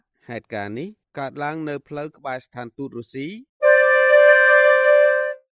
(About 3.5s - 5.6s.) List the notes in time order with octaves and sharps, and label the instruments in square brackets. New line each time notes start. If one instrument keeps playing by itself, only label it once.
[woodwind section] C5 D5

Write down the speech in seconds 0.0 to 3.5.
ហេតុការណ៍នេះកើតឡើងនៅផ្លូវក្បែរស្ថានទូតរុស្ស៊ី